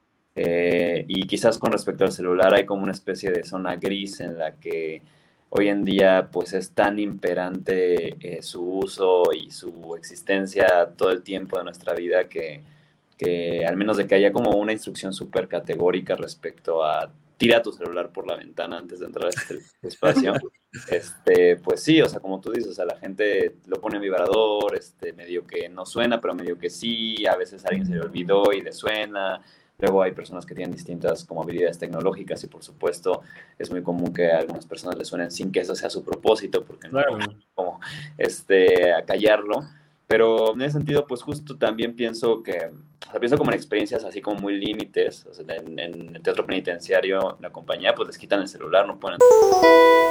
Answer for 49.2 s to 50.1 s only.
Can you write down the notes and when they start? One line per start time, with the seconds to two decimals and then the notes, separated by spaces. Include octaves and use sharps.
49.21 B4
49.31 A4
49.42 G4
49.52 F#4
49.63 E4 B4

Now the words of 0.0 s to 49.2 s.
Eh, y quizás con respecto al celular hay como una especie de zona gris en la que hoy en día pues es tan imperante eh, su uso y su existencia todo el tiempo de nuestra vida que, que al menos de que haya como una instrucción súper categórica respecto a tira tu celular por la ventana antes de entrar a este espacio. este, pues sí, o sea, como tú dices, o sea, la gente lo pone en vibrador, este, medio que no suena, pero medio que sí, a veces alguien se le olvidó y le suena. Luego hay personas que tienen distintas como habilidades tecnológicas y por supuesto es muy común que a algunas personas le suenen sin que eso sea su propósito, porque no como este, acallarlo. Pero en ese sentido, pues justo también pienso que, o sea, pienso como en experiencias así como muy límites. O sea, en, el teatro penitenciario, la compañía, pues les quitan el celular, no pueden